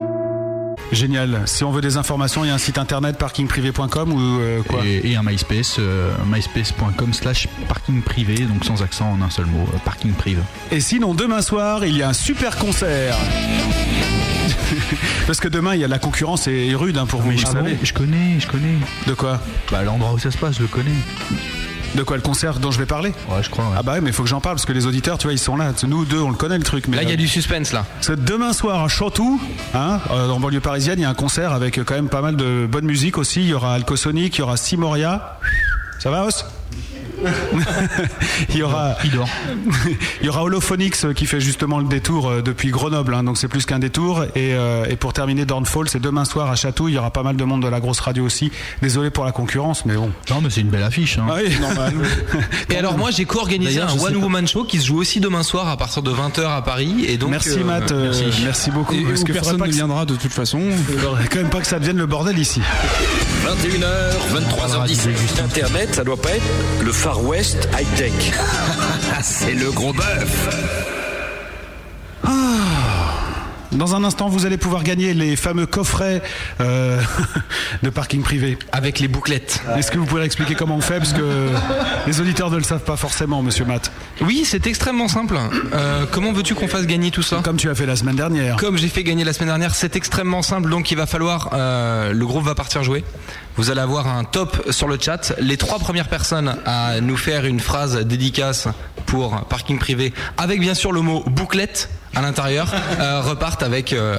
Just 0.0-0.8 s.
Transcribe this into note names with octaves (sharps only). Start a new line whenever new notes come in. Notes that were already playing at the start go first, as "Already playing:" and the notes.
Already playing: A#2 E4
A#2